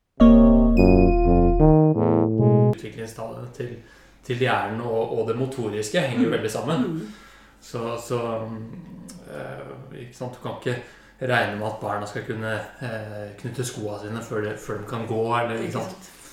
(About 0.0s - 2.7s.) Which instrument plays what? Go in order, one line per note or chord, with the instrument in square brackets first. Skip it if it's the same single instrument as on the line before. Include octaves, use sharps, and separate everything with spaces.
[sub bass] D#1 [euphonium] C3 [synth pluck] A#3 C#5 D#5
[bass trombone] F#2 [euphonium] F4 [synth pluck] D#7
[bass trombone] F2
D#3
[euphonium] E2 [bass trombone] A2
[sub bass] B2 [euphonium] G#3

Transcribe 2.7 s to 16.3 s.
utviklingsstadiene til, til hjernen og, og det motoriske henger jo Mm. veldig sammen. Mm, Så, så øh, ikke sant? Du kan ikke regne med at barna skal kunne øh, knytte skoene sine før de, før de kan gå. Eller, ikke sant?